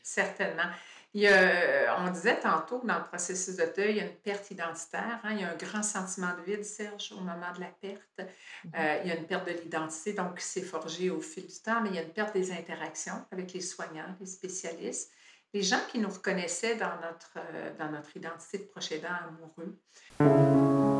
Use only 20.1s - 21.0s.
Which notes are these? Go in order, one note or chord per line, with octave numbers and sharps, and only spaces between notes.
D3
C#3 E4
C#4
G#3